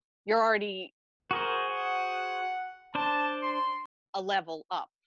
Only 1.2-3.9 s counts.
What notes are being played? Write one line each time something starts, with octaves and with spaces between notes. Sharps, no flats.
F#4 G#4 A#4 C5
F#5
D4 C5 D5 A5
C6